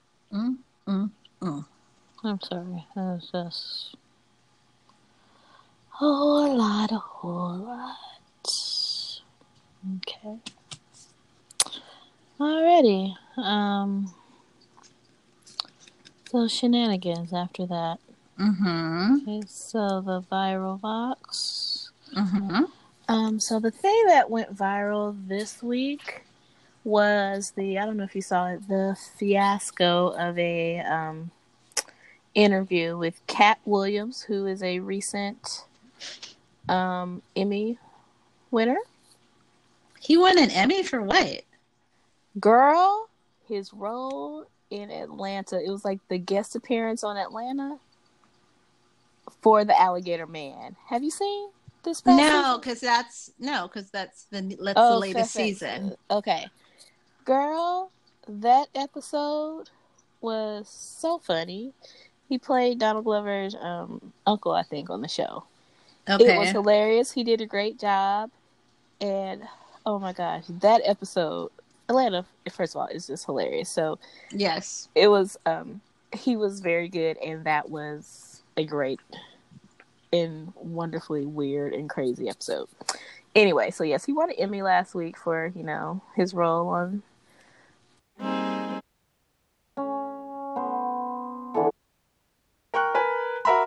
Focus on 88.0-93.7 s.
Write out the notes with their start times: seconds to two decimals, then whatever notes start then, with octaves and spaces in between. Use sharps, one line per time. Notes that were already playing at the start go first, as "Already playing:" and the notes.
88.19 G3 A#3 C4 D#4 G#4
89.77 C#4
90.56 B3 C5
91.54 D3 E3 G#4 A4
92.74 A#4 G5 C#6 F#6
92.94 A#4 B4 G#5
93.45 F#4 A#4 E5 A#5 B5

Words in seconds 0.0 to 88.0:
Mm, mm, mm. I'm sorry. That was just a whole lot, a whole lot. Okay. Alrighty. Um. So shenanigans after that. Mm-hmm. Okay, so the viral vox. Mm-hmm. Um, so the thing that went viral this week was the I don't know if you saw it, the fiasco of a um, interview with Katt Williams, who is a recent um, Emmy winner. He won an Emmy for what? Girl, his role in Atlanta, it was like the guest appearance on Atlanta for the Alligator Man. Have you seen this? No, because that's no, because that's the that's the Oh, latest fair, fair. season. Okay. Girl, that episode was so funny. He played Donald Glover's um, uncle, I think, on the show. Okay. It was hilarious. He did a great job. And oh my gosh, that episode, Atlanta. First of all, is just hilarious. So yes, it was. Um, he was very good, and that was a great and wonderfully weird and crazy episode. Anyway, so yes, he won an Emmy last week for you know his role on.